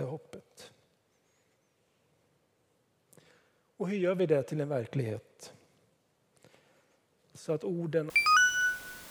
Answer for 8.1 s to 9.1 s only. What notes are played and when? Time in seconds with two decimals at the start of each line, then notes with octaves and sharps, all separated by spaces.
8.16 D7
8.26 D#6
8.37 F#6